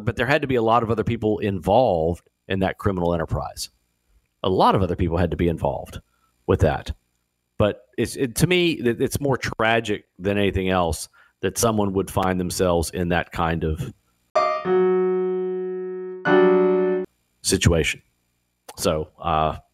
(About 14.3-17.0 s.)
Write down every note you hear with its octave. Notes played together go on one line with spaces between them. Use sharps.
D#5 F5 D6
F#3
F#3 G3 D4 F#6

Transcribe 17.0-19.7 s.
situation. So, uh,